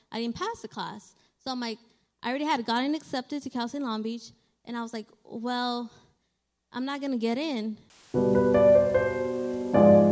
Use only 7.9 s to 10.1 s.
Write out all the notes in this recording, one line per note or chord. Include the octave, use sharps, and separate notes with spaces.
B2 G3 B4
B4
D5
C5
C5
G#2 F3 G#3 D5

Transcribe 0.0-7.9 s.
I didn't pass the class. So I'm like, I already had gotten accepted to Cal State Long Beach, and I was like, well, I'm not gonna get in.